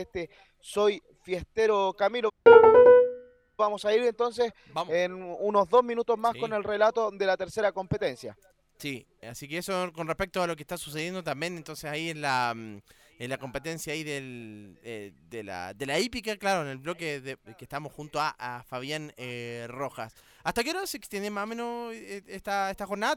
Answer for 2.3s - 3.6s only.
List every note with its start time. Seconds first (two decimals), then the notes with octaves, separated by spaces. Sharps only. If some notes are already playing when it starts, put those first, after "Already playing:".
2.46 A#4
2.52 A4
2.63 A4
2.74 B4
2.86 B4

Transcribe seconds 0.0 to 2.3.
Este Soy Fiestero Camilo.